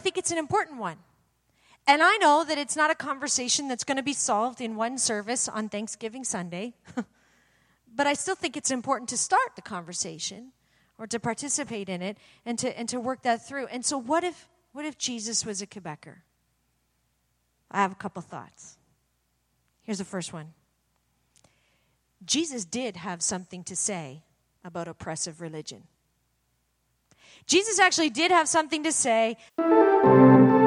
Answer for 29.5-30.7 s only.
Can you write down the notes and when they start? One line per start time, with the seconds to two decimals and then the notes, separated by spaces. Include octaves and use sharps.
29.58 E4
29.71 A4
29.81 G4
30.03 C3 G3 C4 A4
30.49 A4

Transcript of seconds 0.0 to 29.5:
think it's an important one. And I know that it's not a conversation that's going to be solved in one service on Thanksgiving Sunday, but I still think it's important to start the conversation or to participate in it and to, and to work that through. And so, what if, what if Jesus was a Quebecer? I have a couple thoughts. Here's the first one Jesus did have something to say about oppressive religion. Jesus actually did have something to say